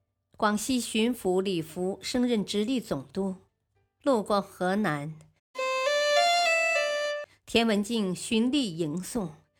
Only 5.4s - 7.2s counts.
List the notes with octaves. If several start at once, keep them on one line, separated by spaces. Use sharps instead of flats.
C5
D5
F5
E5
D5